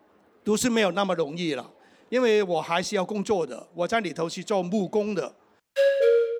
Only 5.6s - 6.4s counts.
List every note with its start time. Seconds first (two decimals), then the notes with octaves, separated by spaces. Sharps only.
5.77 C#5
6.02 A#4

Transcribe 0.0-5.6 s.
都是没有那么容易了，因为我还是要工作的。我在里头是做木工的，